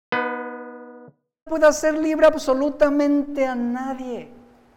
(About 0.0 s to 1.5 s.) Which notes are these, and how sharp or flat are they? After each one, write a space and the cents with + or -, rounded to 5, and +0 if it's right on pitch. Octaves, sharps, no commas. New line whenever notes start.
B3 -25 D#4 +0 B4 +25